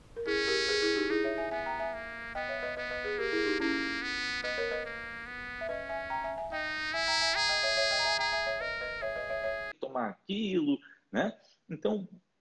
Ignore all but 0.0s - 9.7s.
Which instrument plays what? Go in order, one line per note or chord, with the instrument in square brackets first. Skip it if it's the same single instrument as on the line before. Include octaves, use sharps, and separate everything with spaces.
[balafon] A#4
[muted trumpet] C#4 [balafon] E4 G#4
[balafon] G4 A#4
G#4 B4
E4 G#4
D#4 G4
[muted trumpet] D#4 [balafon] E4 G#4
[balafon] C#5 E5
E5 G#5
[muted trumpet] B3 [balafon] E5 G#5
[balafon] G5 A#5
E5 G#5
[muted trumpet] A#3
[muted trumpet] B3 [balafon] D#5 G5
[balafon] C#5 E5
B4 D#5
[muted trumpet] B3 [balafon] B4 D#5
[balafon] B4 D#5
G#4 B4
[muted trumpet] A#3 [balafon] G4 A#4
[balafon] E4 G#4
D#4 G4
[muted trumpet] A#3 [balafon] C#4 E4
[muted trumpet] B3
[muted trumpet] B3 [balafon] B4 D#5
[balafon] A#4 C#5
B4 D#5
[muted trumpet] A#3
B3
[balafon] E5
[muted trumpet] C#4 [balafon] B4 D#5
[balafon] E5 G#5
G5 A#5
E5 G#5
E5 G#5
[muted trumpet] D#4 [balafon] D#5 G5
[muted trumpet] E4 [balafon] E5 G#5
[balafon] G5 A#5
E5 G#5
[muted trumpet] G#4 [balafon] G5 A#5
[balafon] D#5 G5
C#5 E5
C#5 E5
D#5 G5
A#5
E5 G#5
[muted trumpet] G#4 [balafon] G5 A#5
[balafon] E5 G#5
C#5 E5
[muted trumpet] A#4 [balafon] B4 D#5
[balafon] B4 D#5
[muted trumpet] G#4 [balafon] C#5 E5
[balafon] B4 D#5
C#5 E5
C#5 E5